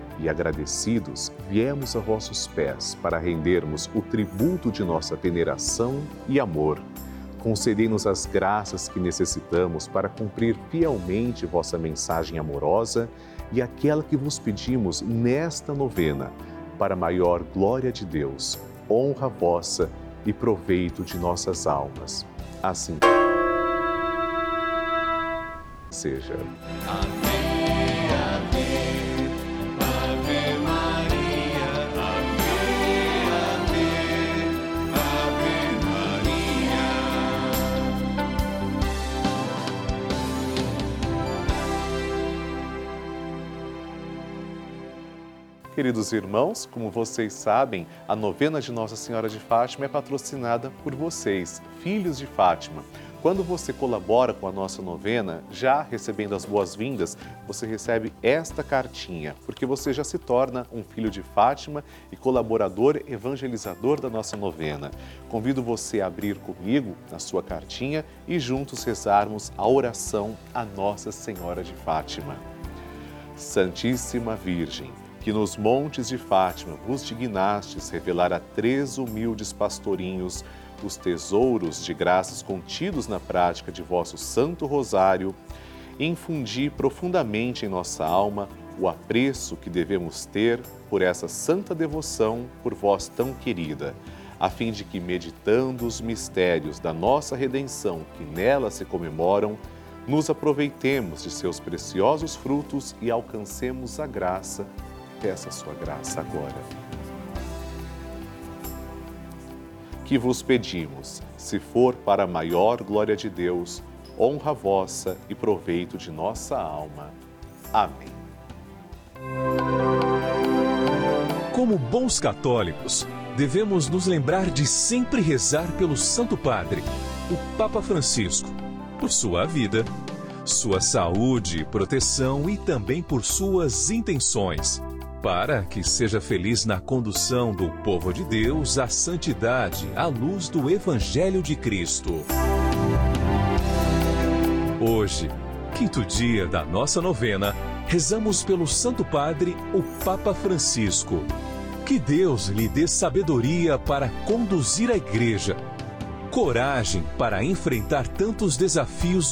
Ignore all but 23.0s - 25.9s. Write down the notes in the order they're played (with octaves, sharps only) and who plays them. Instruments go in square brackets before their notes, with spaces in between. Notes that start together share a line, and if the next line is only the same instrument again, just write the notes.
[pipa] D#3 C5 C#5 [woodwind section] E4 [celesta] F4 [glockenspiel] C#6 G#6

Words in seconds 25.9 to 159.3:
seja. Amém. Queridos irmãos, como vocês sabem, a novena de Nossa Senhora de Fátima é patrocinada por vocês, filhos de Fátima. Quando você colabora com a nossa novena, já recebendo as boas-vindas, você recebe esta cartinha, porque você já se torna um filho de Fátima e colaborador evangelizador da nossa novena. Convido você a abrir comigo na sua cartinha e juntos rezarmos a oração a Nossa Senhora de Fátima. Santíssima Virgem, que nos montes de Fátima vos dignastes revelar a três humildes pastorinhos os tesouros de graças contidos na prática de vosso Santo Rosário, infundi profundamente em nossa alma o apreço que devemos ter por essa santa devoção por vós tão querida, a fim de que, meditando os mistérios da nossa redenção que nela se comemoram, nos aproveitemos de seus preciosos frutos e alcancemos a graça peça sua graça agora. Que vos pedimos, se for para a maior glória de Deus, honra vossa e proveito de nossa alma. Amém. Como bons católicos, devemos nos lembrar de sempre rezar pelo Santo Padre, o Papa Francisco, por sua vida, sua saúde, proteção e também por suas intenções para que seja feliz na condução do povo de Deus à santidade à luz do Evangelho de Cristo. Hoje, quinto dia da nossa novena, rezamos pelo Santo Padre, o Papa Francisco. Que Deus lhe dê sabedoria para conduzir a Igreja, coragem para enfrentar tantos desafios